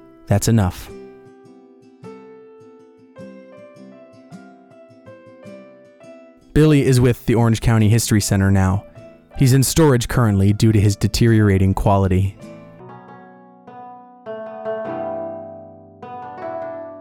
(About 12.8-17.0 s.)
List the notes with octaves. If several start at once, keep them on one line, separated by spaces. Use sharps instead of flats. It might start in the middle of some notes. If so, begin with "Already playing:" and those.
Already playing: B2 F#3 B3
C#4
C#4
B3
A3
B3
A3
G2 E3 G3 B3
B3
D4
E4 F#4
D4